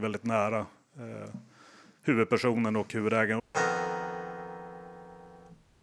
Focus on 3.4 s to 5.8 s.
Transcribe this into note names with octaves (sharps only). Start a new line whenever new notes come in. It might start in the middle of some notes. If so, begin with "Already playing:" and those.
F2 D#3 B3 A4 A#4